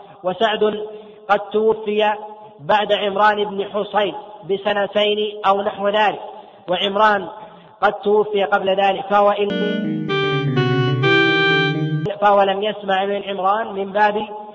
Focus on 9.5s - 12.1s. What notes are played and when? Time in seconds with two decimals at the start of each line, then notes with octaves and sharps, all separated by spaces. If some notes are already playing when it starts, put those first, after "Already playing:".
Already playing: F#3 G#3 A#3 D4
9.61 G#3
9.84 D#3
10.08 D3 G4
10.24 D3
10.32 C#3
10.48 B2
10.56 C3 F#4
10.71 C#3
10.88 D3
11.03 E3 G4
11.27 D#3
11.51 D3
11.75 D#3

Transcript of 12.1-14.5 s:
فهو لم يسمع من عمران من باب